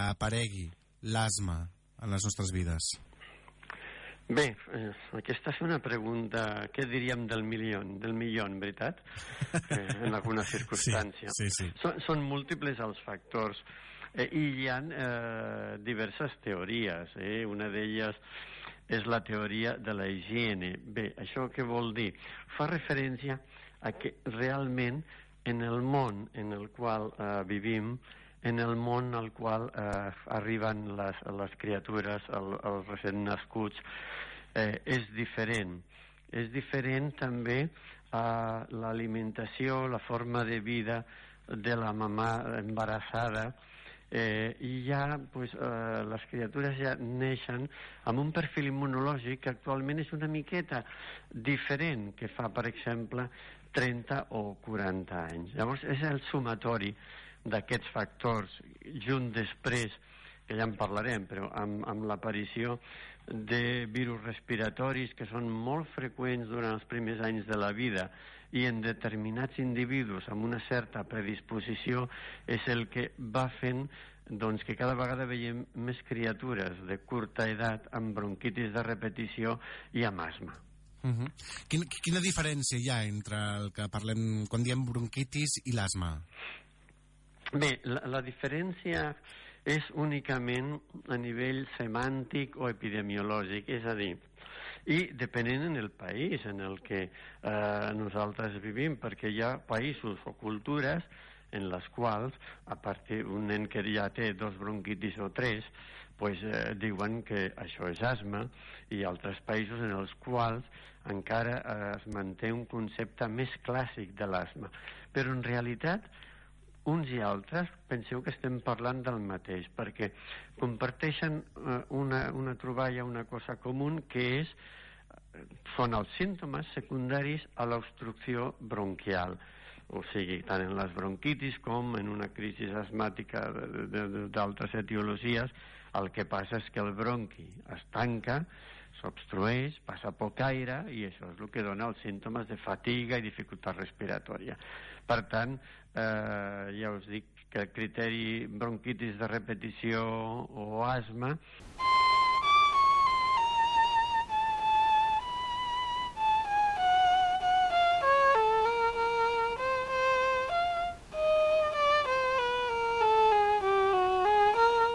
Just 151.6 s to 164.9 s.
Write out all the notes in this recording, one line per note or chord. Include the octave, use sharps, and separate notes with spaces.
C6
D6
C#6
C6
A#5
A5
A5
B5
A5
G#5
F#5
F#5
F5
C#5
A4
A#4
A#4
C5
C5
F5
D#5
D5
C5
B4
A#4
A4
G#4
G4
F#4
G#4
A#4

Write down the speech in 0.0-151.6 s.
aparegui l'asma en les nostres vides? Bé, eh, aquesta és una pregunta, què diríem del milió, del milió, veritat? Eh, en alguna circumstància. Sí, sí, sí. Són, són múltiples els factors Eh, I hi ha eh, diverses teories. Eh? Una d'elles és la teoria de la higiene. Bé, això què vol dir? Fa referència a que realment en el món en el qual eh, vivim, en el món al qual eh, arriben les, les criatures, el, els recent nascuts, eh, és diferent. És diferent també a eh, l'alimentació, la forma de vida de la mamà embarassada, eh, i ja pues, eh, les criatures ja neixen amb un perfil immunològic que actualment és una miqueta diferent que fa, per exemple, 30 o 40 anys. Llavors, és el sumatori d'aquests factors, junt després que ja en parlarem, però amb, amb l'aparició de virus respiratoris que són molt freqüents durant els primers anys de la vida i en determinats individus amb una certa predisposició és el que va fent doncs, que cada vegada veiem més criatures de curta edat amb bronquitis de repetició i amb asma. Uh -huh. quina, quina diferència hi ha entre el que parlem quan diem bronquitis i l'asma? Bé, la, la diferència és únicament a nivell semàntic o epidemiològic, és a dir, i depenent en el país en el que eh, nosaltres vivim, perquè hi ha països o cultures en les quals, a partir un nen que ja té dos bronquitis o tres, pues, eh, diuen que això és asma, i altres països en els quals encara eh, es manté un concepte més clàssic de l'asma. Però en realitat, uns i altres penseu que estem parlant del mateix, perquè comparteixen eh, una, una troballa, una cosa comú, que és són els símptomes secundaris a l'obstrucció bronquial. O sigui, tant en les bronquitis com en una crisi asmàtica d'altres etiologies, el que passa és que el bronqui es tanca, s'obstrueix, passa poc aire i això és el que dona els símptomes de fatiga i dificultat respiratòria. Per tant, eh, ja us dic que el criteri bronquitis de repetició o asma